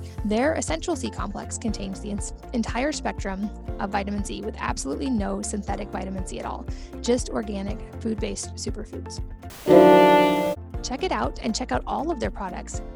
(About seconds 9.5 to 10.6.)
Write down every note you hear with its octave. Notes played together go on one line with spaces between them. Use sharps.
D#3 F3 F#3 D4 E4